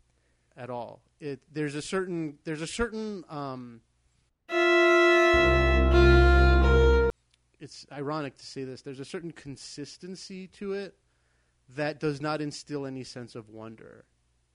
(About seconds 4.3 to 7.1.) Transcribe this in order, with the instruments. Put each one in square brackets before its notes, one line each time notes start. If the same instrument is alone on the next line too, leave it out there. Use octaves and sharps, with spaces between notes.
[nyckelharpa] F4 E5
[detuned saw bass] C2
[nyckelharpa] F4
A#4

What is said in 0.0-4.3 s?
at all. It there's a certain there's a certain um,